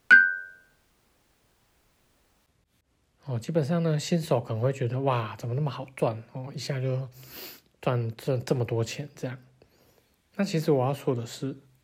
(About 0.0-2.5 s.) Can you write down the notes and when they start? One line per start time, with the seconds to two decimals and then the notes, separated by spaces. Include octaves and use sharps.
0.11 F#6 G6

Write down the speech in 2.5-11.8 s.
哦，基本上呢，新手可能会觉得哇，怎么那么好赚哦，一下就赚这这么多钱这样。那其实我要说的是，